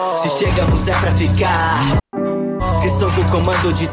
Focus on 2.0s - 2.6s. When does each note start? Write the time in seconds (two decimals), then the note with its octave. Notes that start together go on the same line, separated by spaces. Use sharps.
2.13 E3 G3 B3 D4 G4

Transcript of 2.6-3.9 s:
Cristãos no comando de